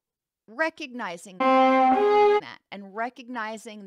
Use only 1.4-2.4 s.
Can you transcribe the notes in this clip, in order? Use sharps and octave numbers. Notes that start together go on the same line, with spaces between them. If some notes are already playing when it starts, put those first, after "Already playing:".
Already playing: C4
G#4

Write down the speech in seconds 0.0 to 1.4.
Recognizing